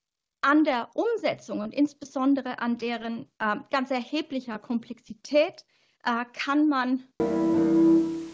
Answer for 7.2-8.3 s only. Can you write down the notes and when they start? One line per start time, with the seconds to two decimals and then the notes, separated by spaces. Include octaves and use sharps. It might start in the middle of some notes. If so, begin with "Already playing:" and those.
Already playing: E2 E3 G3 A#3 D4 E4 G4
7.54 E2 E3 G3 A#3 D4 E4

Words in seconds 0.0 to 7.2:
An der Umsetzung und insbesondere an deren äh, ganz erheblicher Komplexität äh, kann man